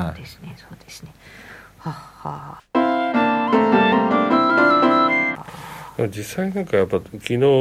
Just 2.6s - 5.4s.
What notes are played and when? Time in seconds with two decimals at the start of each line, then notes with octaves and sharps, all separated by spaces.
2.75 C4 E4 F5
3.14 A#3 D4 A5
3.48 C6
3.53 A3 C4 A#5
3.72 G3 A#3 A5
3.92 A3 C4 A#5
4.11 A#3 D4 D6
4.30 C4 E4 E6
4.49 E4 F6
4.57 D4 F4
4.70 E6
4.82 C4 E4
4.90 E6
5.09 C7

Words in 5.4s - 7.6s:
は実際なんかやっぱ昨日